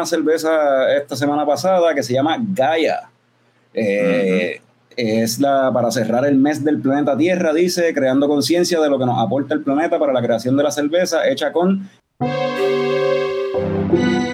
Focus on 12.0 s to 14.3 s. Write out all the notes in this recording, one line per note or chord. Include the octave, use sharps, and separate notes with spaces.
D3 B3 C5 C#5
G4
E2 G2 C5
C2 F3 B3 F#5 B6